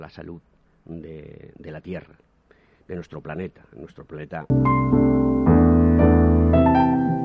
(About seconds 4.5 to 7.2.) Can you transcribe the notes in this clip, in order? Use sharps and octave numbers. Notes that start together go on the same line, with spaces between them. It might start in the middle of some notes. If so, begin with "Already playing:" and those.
Already playing: C2 C3 A3 D4
C6
C2 C3 A3 D4
E2 E3 A3 D4
E2 E3 A3 D4 D5
C3 E3 C4 E5
A5
G5
A5
G5
C3 E3 C4